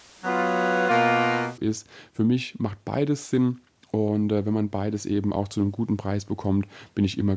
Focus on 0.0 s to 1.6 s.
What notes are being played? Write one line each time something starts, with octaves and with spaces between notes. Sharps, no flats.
F#3 B3 F4
B2 A#3 F4